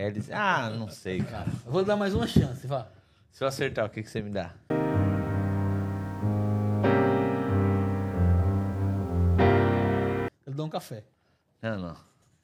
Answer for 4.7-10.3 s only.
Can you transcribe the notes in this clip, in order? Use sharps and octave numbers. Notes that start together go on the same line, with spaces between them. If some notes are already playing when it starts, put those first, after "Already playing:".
Already playing: C3 D#3 A#3 D#4 A#4
G2
G2
G#2
C3 G3 A#3 C#4 G4
G2
F2
G2
G2
F2
C2 G2 C3 G3 A#3 F4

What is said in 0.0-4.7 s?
LC. Ah, não sei, cara. Eu vou dar mais uma chance, vá. Se eu acertar, o que, que você me dá?